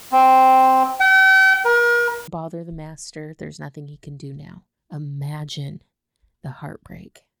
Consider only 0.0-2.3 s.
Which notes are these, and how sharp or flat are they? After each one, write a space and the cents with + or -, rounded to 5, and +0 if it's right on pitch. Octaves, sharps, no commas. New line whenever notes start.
C4 +0
G5 -45
A#4 +35